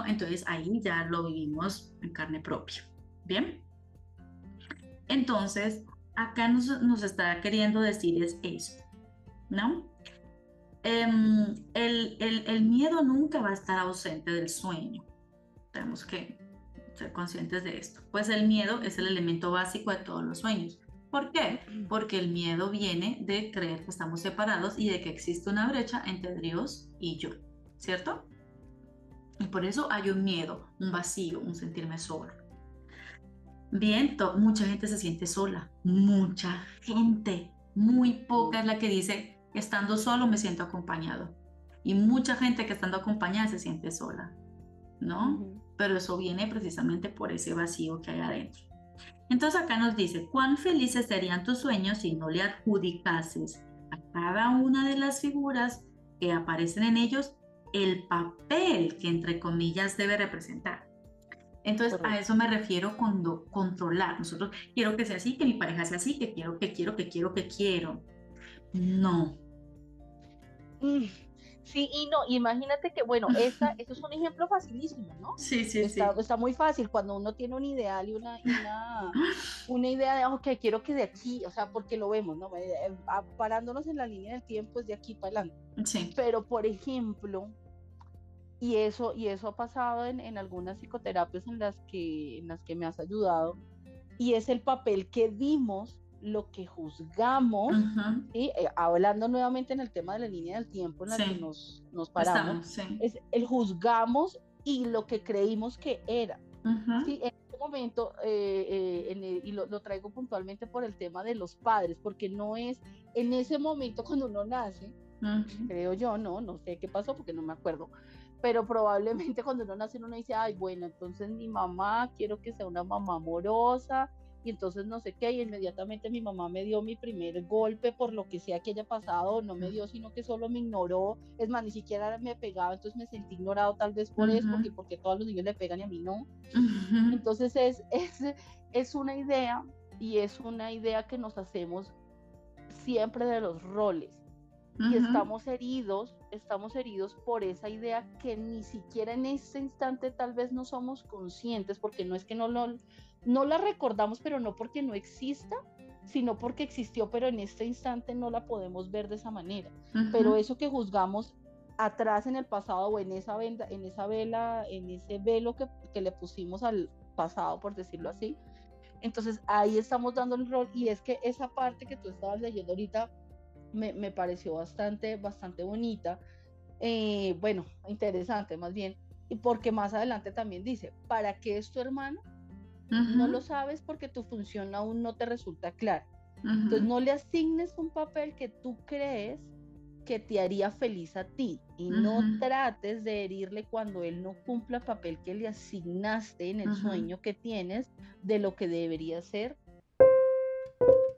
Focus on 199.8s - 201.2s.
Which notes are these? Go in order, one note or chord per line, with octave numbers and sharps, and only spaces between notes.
C5
B4
C5